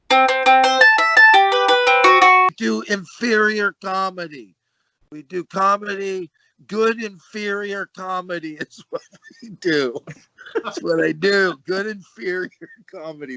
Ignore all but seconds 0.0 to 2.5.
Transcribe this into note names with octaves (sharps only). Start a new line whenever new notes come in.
C4
C4
C4
C5
A5
E5
A5
G4
B4
B4
C4
F#4
F#4